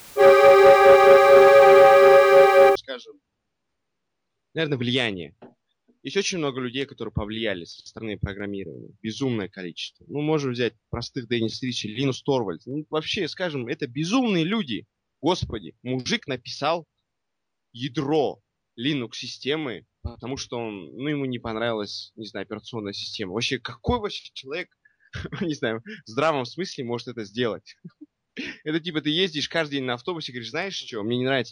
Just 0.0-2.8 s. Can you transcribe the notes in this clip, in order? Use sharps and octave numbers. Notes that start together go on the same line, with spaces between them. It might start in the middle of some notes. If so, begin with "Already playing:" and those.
G4 G#4 C#5 G5